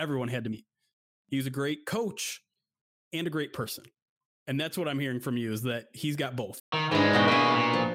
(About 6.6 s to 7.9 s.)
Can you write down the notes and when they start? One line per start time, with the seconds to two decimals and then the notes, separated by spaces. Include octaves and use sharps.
6.73 D#3
6.91 G#2 E3 G#3 D4
7.13 B2 F#4 G5
7.28 A#3 E4 G#4 B4
7.54 A#2
7.73 F3